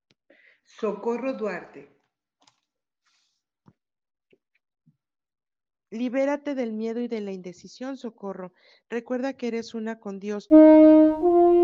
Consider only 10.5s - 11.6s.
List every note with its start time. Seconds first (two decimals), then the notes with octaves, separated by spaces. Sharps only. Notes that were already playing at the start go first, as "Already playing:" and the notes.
Already playing: D#4
11.23 F4